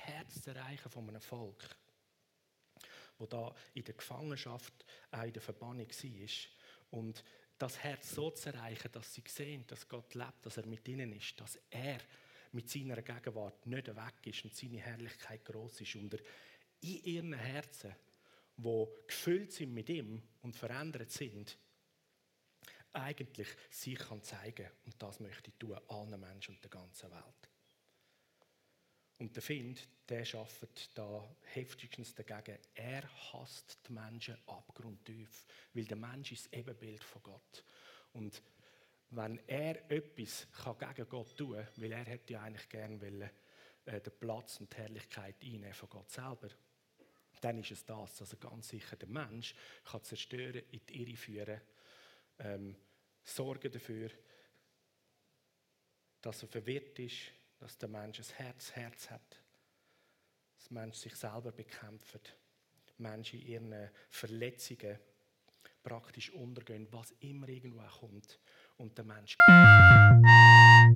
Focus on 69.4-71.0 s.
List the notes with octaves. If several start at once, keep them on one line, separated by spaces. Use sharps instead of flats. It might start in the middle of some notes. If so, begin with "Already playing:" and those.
Already playing: F5
F3
G#2
F#2
A#2
G#2
A#2
A#5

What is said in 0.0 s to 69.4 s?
Herz zu erreichen von einem Volk, wo da in der Gefangenschaft, auch in der Verbannung war. Und das Herz so zu erreichen, dass sie sehen, dass Gott lebt, dass er mit ihnen ist, dass er mit seiner Gegenwart nicht weg ist und seine Herrlichkeit groß ist und er in ihren Herzen, wo gefüllt sind mit ihm und verändert sind, eigentlich sich kann zeigen und das möchte ich tun allen Menschen und der ganzen Welt. Und der Find, der schafft da heftigstens dagegen. Er hasst die Menschen abgrundtief, weil der Mensch ist das Ebenbild von Gott. Und wenn er etwas kann gegen Gott tun kann, weil er hätte ja eigentlich gerne wollen, äh, den Platz und die Herrlichkeit einnehmen von Gott selber, dann ist es das, dass er ganz sicher den Mensch kann zerstören, in die Irre führen, ähm, sorgen dafür, dass er verwirrt ist, dass der Mensch ein Herz, Herz hat, dass der Mensch sich selber bekämpft, Menschen in ihren Verletzungen praktisch untergehen, was immer irgendwo kommt und der Mensch